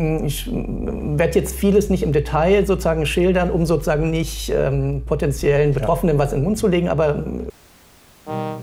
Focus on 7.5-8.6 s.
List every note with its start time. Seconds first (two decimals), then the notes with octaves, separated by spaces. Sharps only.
8.28 B2 D#3 G3